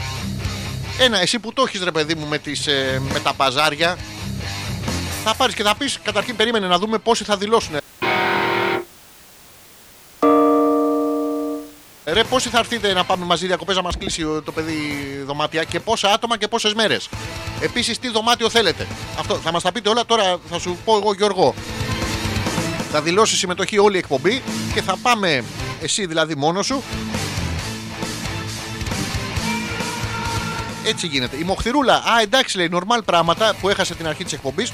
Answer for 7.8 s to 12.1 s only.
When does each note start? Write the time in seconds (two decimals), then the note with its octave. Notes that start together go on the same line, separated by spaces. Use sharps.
8.03 F4 G4 A#4 C#5 D#5 F#5
10.22 D4 A#4 D#5 F5 D6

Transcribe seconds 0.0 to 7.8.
Ένα, εσύ που το έχεις ρε παιδί μου με, τις, ε, με τα παζάρια, θα πάρεις και θα πεις καταρχήν περίμενε να δούμε πόσοι θα δηλώσουν.